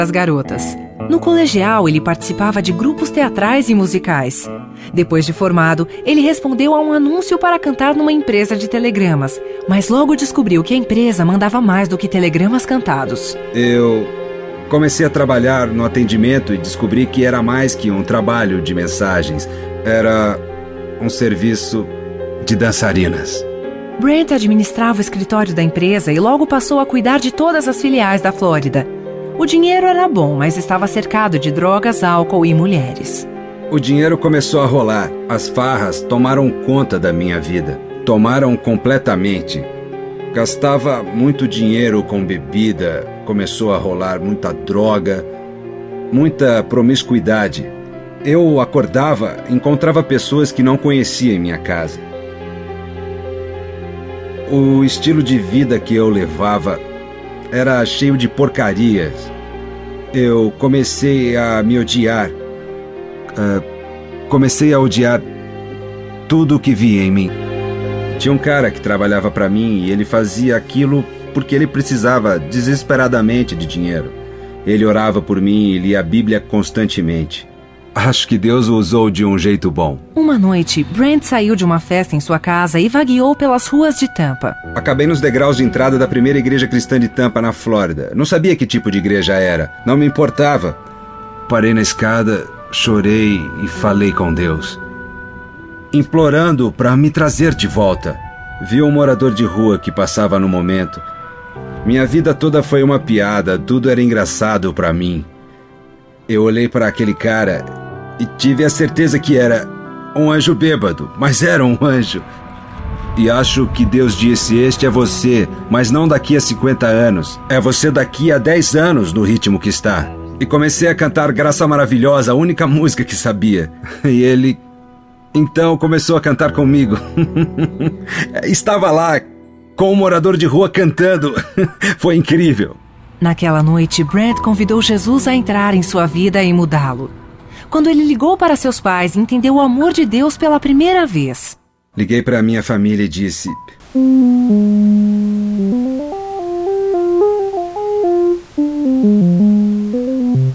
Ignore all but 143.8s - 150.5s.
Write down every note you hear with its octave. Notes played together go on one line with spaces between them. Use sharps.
C4
B3
G#3
G3
B3
C4
D4
G4
F4
G4
F4
G#4
G4
G4
F4
G#4
F4
D4
C4
G#3
F3
G#3
B3
C4
B3
C3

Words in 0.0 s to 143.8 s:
as garotas. No colegial, ele participava de grupos teatrais e musicais. Depois de formado, ele respondeu a um anúncio para cantar numa empresa de telegramas, mas logo descobriu que a empresa mandava mais do que telegramas cantados. Eu comecei a trabalhar no atendimento e descobri que era mais que um trabalho de mensagens. Era um serviço de dançarinas. Brent administrava o escritório da empresa e logo passou a cuidar de todas as filiais da Flórida. O dinheiro era bom, mas estava cercado de drogas, álcool e mulheres. O dinheiro começou a rolar. As farras tomaram conta da minha vida. Tomaram completamente. Gastava muito dinheiro com bebida, começou a rolar muita droga, muita promiscuidade. Eu acordava, encontrava pessoas que não conhecia em minha casa. O estilo de vida que eu levava era cheio de porcarias. Eu comecei a me odiar. Uh, comecei a odiar tudo o que via em mim. Tinha um cara que trabalhava para mim e ele fazia aquilo porque ele precisava desesperadamente de dinheiro. Ele orava por mim e lia a Bíblia constantemente. Acho que Deus o usou de um jeito bom. Uma noite, Brent saiu de uma festa em sua casa e vagueou pelas ruas de Tampa. Acabei nos degraus de entrada da primeira igreja cristã de Tampa, na Flórida. Não sabia que tipo de igreja era. Não me importava. Parei na escada, chorei e falei com Deus, implorando para me trazer de volta. Vi um morador de rua que passava no momento. Minha vida toda foi uma piada, tudo era engraçado para mim. Eu olhei para aquele cara e tive a certeza que era um anjo bêbado, mas era um anjo. E acho que Deus disse: Este é você, mas não daqui a 50 anos. É você daqui a 10 anos no ritmo que está. E comecei a cantar Graça Maravilhosa, a única música que sabia. E ele. Então começou a cantar comigo. Estava lá, com um morador de rua cantando. Foi incrível. Naquela noite, Brad convidou Jesus a entrar em sua vida e mudá-lo quando ele ligou para seus pais e entendeu o amor de Deus pela primeira vez. Liguei para minha família e disse: